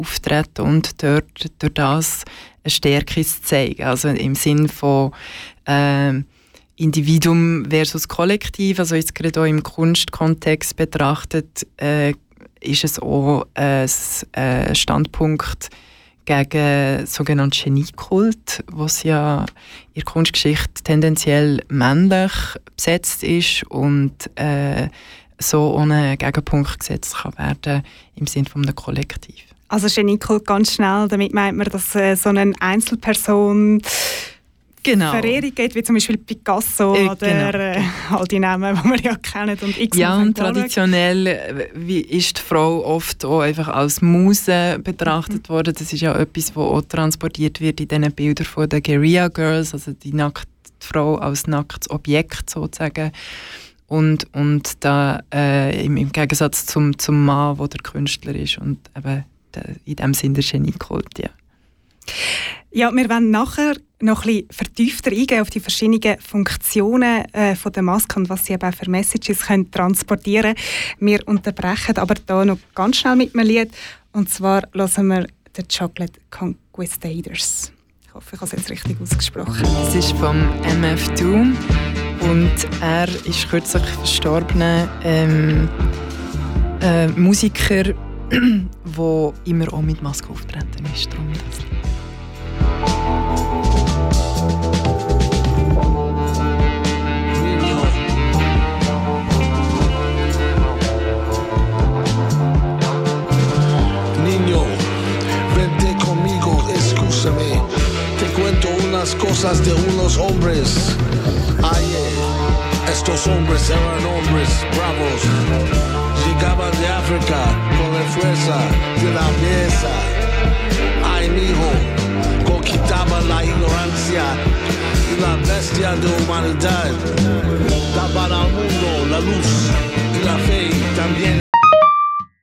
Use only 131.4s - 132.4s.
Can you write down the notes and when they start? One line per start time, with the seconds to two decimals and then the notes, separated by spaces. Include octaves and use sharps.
131.54 A#5
131.63 D#6
131.73 D#5
131.82 D6